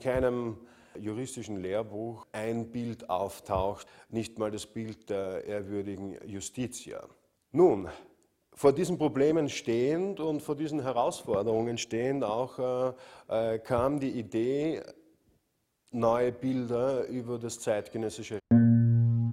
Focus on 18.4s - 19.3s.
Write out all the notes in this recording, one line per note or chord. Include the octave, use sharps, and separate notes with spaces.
A#2